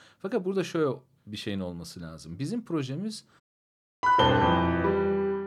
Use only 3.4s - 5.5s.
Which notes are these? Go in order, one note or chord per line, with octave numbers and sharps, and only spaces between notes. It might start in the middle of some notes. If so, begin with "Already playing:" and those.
B5 F#6
E1 G2 C4 A5 G7
F2 E3
G3